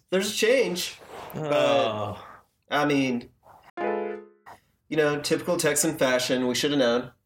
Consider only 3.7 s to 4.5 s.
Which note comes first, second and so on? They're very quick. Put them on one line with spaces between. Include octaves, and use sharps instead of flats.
F4 G#3 B4 A4